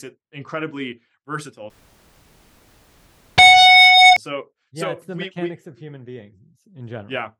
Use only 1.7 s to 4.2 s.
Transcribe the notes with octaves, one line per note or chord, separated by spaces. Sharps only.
F#5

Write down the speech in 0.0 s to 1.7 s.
it incredibly versatile.